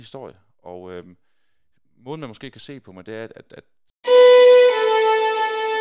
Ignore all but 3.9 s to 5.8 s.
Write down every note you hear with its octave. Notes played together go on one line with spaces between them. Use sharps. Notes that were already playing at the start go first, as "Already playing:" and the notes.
B4
A4
A4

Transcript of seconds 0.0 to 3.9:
historie, og øhm, måden man måske kan se på mig, det er, at, at, at